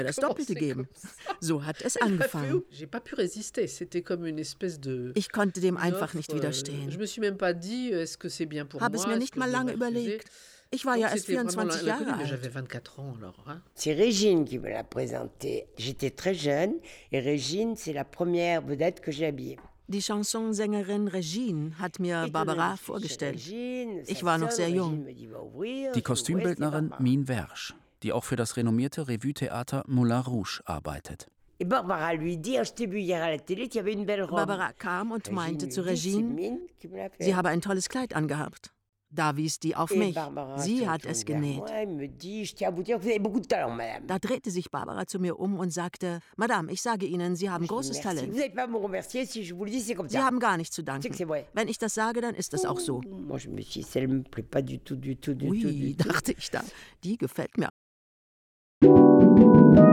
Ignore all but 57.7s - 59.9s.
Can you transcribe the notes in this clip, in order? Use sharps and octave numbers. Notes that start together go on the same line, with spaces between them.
D3 D4 E4 F#4 G4 B4
G#3 B3 D4
F#3 G3 A#3 G4
A3 A#3 B4
D#3 G3 B3
E3 G#3 D#5